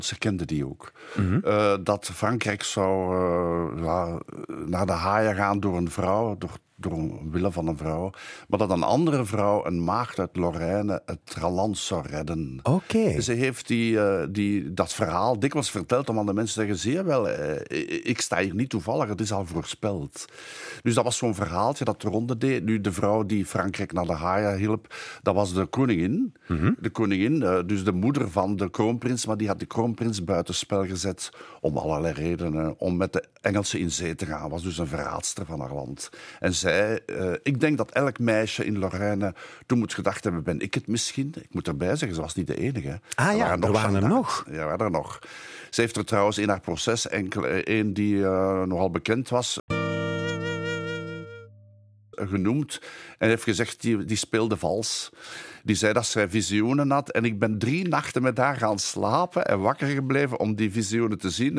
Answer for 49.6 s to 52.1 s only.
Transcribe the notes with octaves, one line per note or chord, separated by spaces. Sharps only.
G#2 E3 C4 A#4 D5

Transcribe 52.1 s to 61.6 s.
genoemd en heeft gezegd die, die speelde vals. Die zei dat zij visioenen had. En ik ben drie nachten met haar gaan slapen en wakker gebleven om die visioenen te zien.